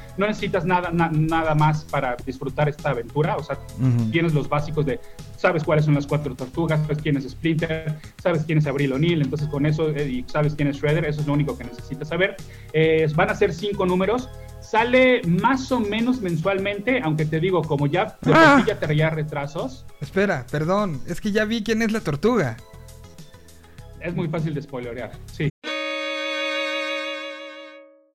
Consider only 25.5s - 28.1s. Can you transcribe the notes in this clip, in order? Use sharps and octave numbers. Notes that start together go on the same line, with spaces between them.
D#4 C#5